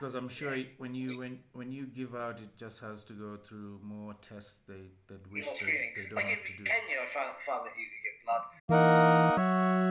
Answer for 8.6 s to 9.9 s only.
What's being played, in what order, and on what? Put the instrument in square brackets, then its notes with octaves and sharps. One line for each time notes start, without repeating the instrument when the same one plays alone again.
[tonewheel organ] E3 [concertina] A#3 D#4 A#4 D#5 F#5
[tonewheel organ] F#3 [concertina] F#4 C#5 E5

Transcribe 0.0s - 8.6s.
Because I'm sure when you when when you give out, it just has to go through more tests they that wish they, they don't like have to do. Kenya, I found, found that easy to give blood